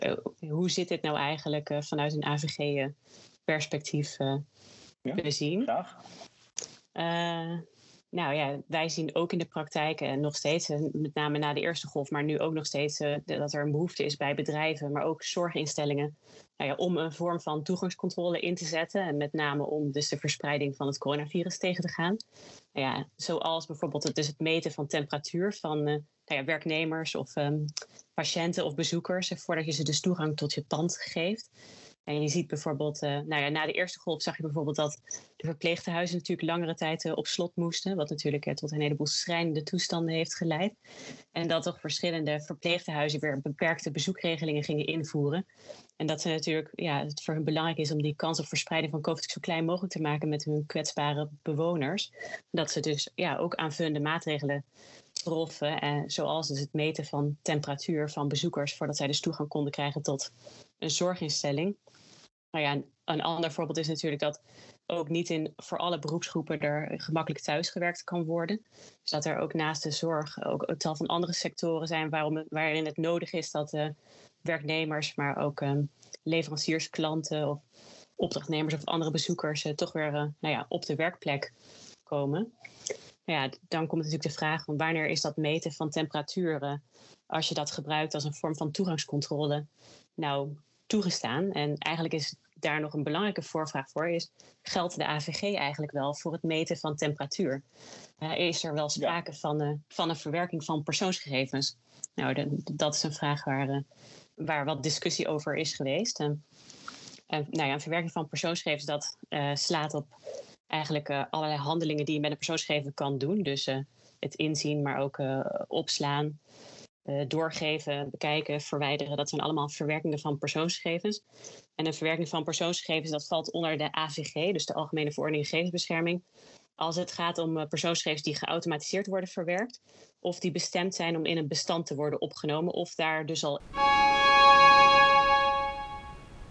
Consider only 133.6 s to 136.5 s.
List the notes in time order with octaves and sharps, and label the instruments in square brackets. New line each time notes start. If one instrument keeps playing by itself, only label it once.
[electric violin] C#5 G#5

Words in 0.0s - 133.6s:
hoe zit dit nou eigenlijk vanuit een AVG-perspectief uh, ja, bezien. Graag. Nou ja, wij zien ook in de praktijk en nog steeds, met name na de eerste golf, maar nu ook nog steeds uh, dat er een behoefte is bij bedrijven, maar ook zorginstellingen, nou ja, om een vorm van toegangscontrole in te zetten. En met name om dus de verspreiding van het coronavirus tegen te gaan. Nou ja, zoals bijvoorbeeld het, dus het meten van temperatuur van nou ja, werknemers of um, patiënten of bezoekers, voordat je ze dus toegang tot je pand geeft. En je ziet bijvoorbeeld, uh, nou ja, na de eerste golf zag je bijvoorbeeld dat de verpleegtehuizen natuurlijk langere tijd uh, op slot moesten. Wat natuurlijk uh, tot een heleboel schrijnende toestanden heeft geleid. En dat toch verschillende verpleegtehuizen weer beperkte bezoekregelingen gingen invoeren. En dat ze natuurlijk, ja, het voor hun belangrijk is om die kans op verspreiding van COVID zo klein mogelijk te maken met hun kwetsbare bewoners. Dat ze dus ja, ook aanvullende maatregelen Eh, zoals dus het meten van temperatuur van bezoekers voordat zij dus toegang konden krijgen tot een zorginstelling. Nou ja, een ander voorbeeld is natuurlijk dat ook niet in voor alle beroepsgroepen er gemakkelijk thuisgewerkt kan worden. Dus dat er ook naast de zorg ook een tal van andere sectoren zijn waarom, waarin het nodig is dat de werknemers, maar ook um, leveranciers, klanten of opdrachtnemers of andere bezoekers uh, toch weer uh, nou ja, op de werkplek komen. Nou ja, dan komt natuurlijk de vraag van wanneer is dat meten van temperaturen, als je dat gebruikt als een vorm van toegangscontrole, nou toegestaan? En eigenlijk is daar nog een belangrijke voorvraag voor, is geldt de AVG eigenlijk wel voor het meten van temperatuur? Uh, is er wel sprake van, uh, van een verwerking van persoonsgegevens? Nou, de, dat is een vraag waar, uh, waar wat discussie over is geweest. En, nou ja, een verwerking van persoonsgegevens dat slaat op eigenlijk uh, allerlei handelingen die je met een persoonsgegevens kan doen. Dus uh, het inzien, maar ook uh, opslaan, doorgeven, bekijken, verwijderen. Dat zijn allemaal verwerkingen van persoonsgegevens. En een verwerking van persoonsgegevens dat valt onder de AVG, dus de Algemene Verordening Gegevensbescherming. Als het gaat om persoonsgegevens die geautomatiseerd worden verwerkt, of die bestemd zijn om in een bestand te worden opgenomen, of daar dus al